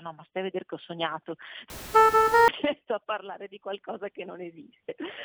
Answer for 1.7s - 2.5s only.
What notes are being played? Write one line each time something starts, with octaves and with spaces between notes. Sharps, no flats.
A4
A4
A#4